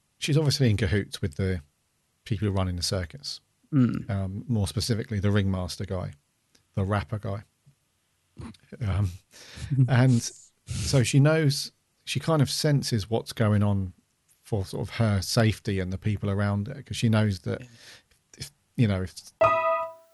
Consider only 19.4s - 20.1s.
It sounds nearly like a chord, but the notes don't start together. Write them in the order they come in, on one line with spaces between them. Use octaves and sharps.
E5 D#6 B5